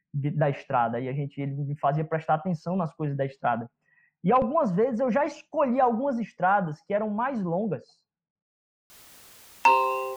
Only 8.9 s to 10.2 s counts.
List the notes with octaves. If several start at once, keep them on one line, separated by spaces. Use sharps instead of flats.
G4 C5 A#5